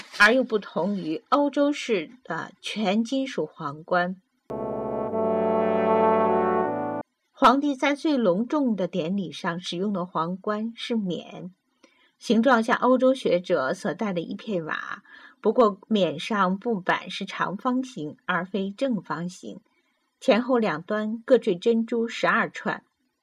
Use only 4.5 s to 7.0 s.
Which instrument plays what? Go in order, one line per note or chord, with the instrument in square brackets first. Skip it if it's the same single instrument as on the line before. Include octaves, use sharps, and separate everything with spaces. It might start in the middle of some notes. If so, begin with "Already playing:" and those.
Already playing: [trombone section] C#2 B2 A3
G2 F#3 A3
A4
F#4
A2 E3 B3 D4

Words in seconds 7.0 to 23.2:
皇帝在最隆重的典礼上使用的皇冠是冕。形状像欧洲学者所戴的一片瓦，不过冕上布板是长方形而非正方形，前后两端各缀珍珠十二串。